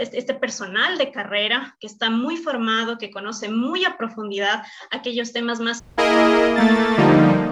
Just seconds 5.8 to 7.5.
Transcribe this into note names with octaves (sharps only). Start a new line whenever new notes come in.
A#3 E4 G#4 A#4 D#5
A3 A#3 A6
D3 F3 G3 A#3 D#4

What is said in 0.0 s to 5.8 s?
este personal de carrera que está muy formado, que conoce muy a profundidad aquellos temas más